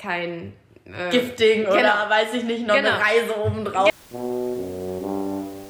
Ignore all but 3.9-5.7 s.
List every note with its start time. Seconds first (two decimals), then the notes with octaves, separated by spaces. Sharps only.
4.12 B2
4.56 F#2
5.01 G2